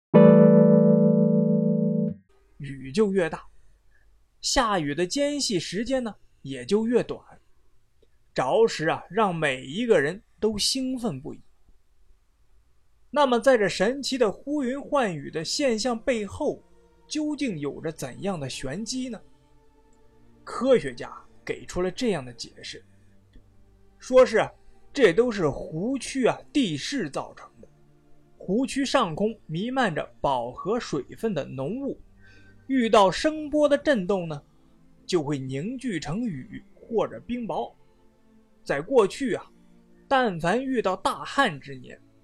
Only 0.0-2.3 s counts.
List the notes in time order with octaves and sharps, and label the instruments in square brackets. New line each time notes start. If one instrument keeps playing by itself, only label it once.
[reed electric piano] E3 G3 A3 A4 B4 D5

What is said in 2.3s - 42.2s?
雨就越大，下雨的间隙时间呢也就越短。着实啊，让每一个人都兴奋不已。那么，在这神奇的呼云唤雨的现象背后，究竟有着怎样的玄机呢？科学家给出了这样的解释，说是。这都是湖区啊地势造成的。湖区上空弥漫着饱和水分的浓雾，遇到声波的震动呢，就会凝聚成雨或者冰雹。在过去啊，但凡遇到大旱之年，